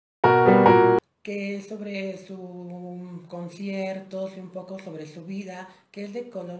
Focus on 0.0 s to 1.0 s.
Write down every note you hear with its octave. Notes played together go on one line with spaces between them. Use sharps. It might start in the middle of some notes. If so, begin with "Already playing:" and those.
B2 F#4 A#4
G3 B3
A#2 F#4 A#4